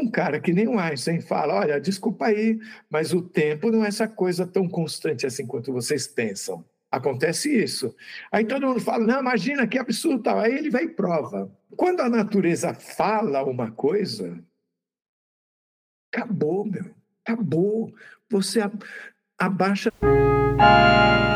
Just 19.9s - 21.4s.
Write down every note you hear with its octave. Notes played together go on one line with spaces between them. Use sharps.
A#1 C#3 G#4
G3 G#3 A#3 F4 F5 G#5 F6